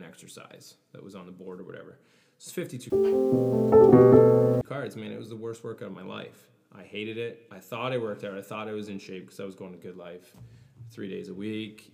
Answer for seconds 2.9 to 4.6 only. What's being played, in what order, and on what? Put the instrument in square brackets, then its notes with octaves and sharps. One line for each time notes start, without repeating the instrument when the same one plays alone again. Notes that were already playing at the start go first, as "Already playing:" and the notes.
[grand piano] A3 [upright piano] G4
[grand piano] C4
B2
A3
[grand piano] C4 [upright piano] A4
[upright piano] G4
F#4
[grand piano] B2 [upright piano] G4
[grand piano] B2 [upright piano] A4
[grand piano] C4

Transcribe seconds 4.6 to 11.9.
cards, man. It was the worst workout of my life. I hated it. I thought I worked out. I thought I was in shape because I was going to GoodLife, three days a week,